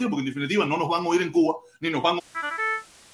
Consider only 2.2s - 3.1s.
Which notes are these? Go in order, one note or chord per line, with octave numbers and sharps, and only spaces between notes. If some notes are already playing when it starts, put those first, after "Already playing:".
E4
D4
E4
A4